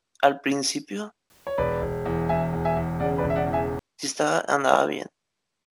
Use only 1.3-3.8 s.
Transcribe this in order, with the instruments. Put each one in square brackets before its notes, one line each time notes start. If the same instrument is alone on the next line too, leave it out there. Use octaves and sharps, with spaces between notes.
[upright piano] C#5
[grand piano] E1 [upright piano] B4 D5
[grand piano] E1
E2
[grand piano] E2 [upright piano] E5 G#5
[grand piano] E2
[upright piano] E5 G#5
[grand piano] E2
[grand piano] C#3 [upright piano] D5 F#5
[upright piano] B4 D5
[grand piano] E1
[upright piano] E5
D5 F#5
[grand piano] E2
[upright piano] E5 G#5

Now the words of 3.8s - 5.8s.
sí estaba, andaba bien.